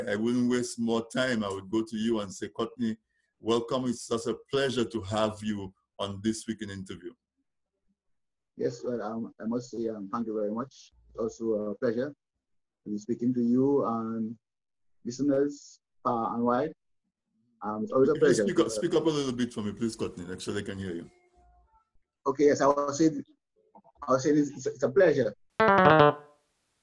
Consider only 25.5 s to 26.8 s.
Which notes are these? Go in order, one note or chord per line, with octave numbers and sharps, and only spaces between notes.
A3
G3
F#3
D3
D#3
D3